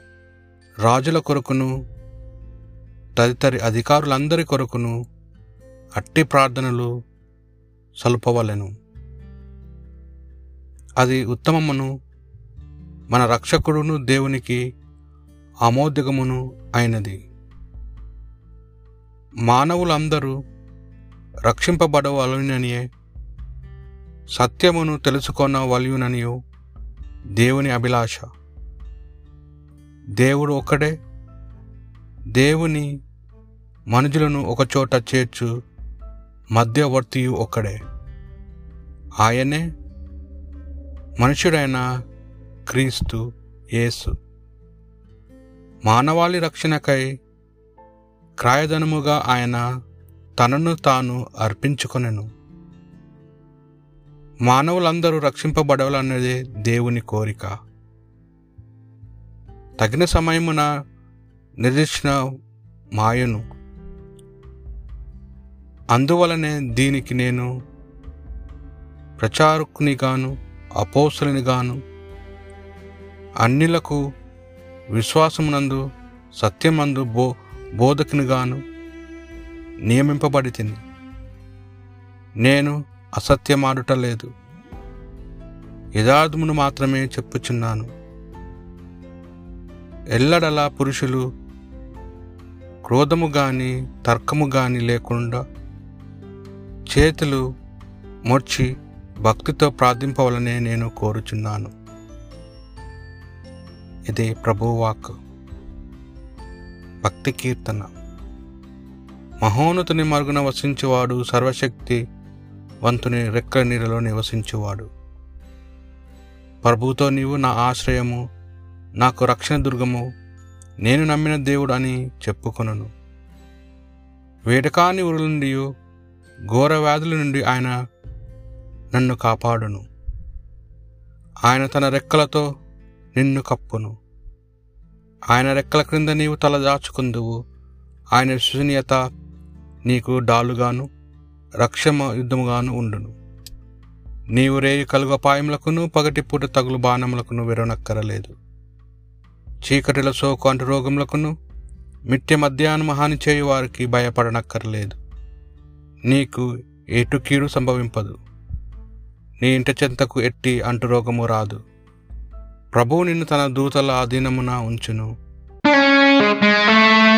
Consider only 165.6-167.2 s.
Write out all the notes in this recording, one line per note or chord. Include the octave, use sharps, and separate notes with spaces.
D4
C#4
G#3
G#3
A3